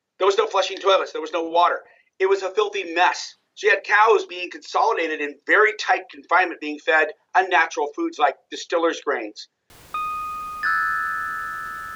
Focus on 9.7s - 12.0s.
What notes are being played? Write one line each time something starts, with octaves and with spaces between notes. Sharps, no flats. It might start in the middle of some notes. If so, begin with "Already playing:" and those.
D#6 D#7
E6 F#6 G#6 A6